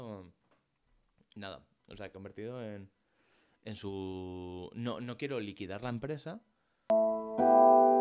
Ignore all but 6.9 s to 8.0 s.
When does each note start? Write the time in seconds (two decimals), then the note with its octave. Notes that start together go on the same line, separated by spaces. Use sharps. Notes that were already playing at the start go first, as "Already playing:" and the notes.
Already playing: A3 E4 A4 E5
7.38 B3 E4 G4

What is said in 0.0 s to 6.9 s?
o... Nada, o sea, convertido en, en su... No, no quiero liquidar la empresa